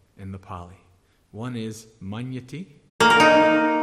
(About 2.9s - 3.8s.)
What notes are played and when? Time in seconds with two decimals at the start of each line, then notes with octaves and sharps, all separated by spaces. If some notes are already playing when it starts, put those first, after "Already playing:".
3.00 A#3
3.10 A#4
3.20 D#4